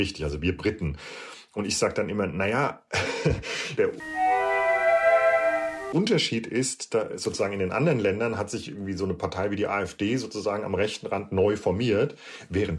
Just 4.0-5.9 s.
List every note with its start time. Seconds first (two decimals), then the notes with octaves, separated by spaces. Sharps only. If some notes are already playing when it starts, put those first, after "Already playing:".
Already playing: D#4
4.14 F#5 A5
4.26 G4 B4
4.39 E5 G5
4.64 F#4
5.01 A4 C5
5.39 D#4
5.77 G4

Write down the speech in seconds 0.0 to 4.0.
richtig, also wir Briten. Und ich sage dann immer, naja, der